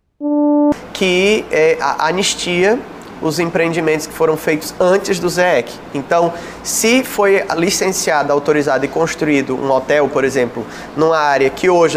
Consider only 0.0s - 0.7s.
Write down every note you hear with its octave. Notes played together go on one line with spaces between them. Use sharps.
D4